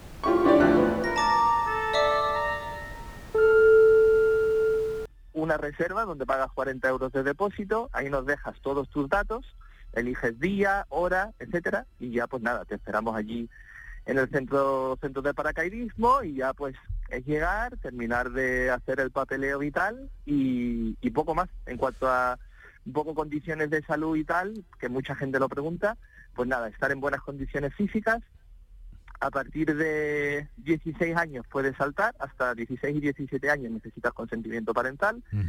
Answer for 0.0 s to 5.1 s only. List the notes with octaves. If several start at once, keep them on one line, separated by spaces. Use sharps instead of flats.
F4 G4 C#6
E3 D4 G4 C#5 D5
D2 F3 F#6
B3
A#4 A#6
A5 A#5 D6 A6
A4
D5 E5 D6
A#5
A4 F6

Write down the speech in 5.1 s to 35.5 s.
una reserva donde pagas 40 euros de depósito, ahí nos dejas todos tus datos, eliges día, hora, etcétera, y ya pues nada, te esperamos allí en el centro centro de paracaidismo y ya pues es llegar, terminar de hacer el papeleo vital y, y poco más. En cuanto a un poco condiciones de salud y tal, que mucha gente lo pregunta, pues nada, estar en buenas condiciones físicas. A partir de 16 años puedes saltar, hasta 16 y 17 años necesitas consentimiento parental.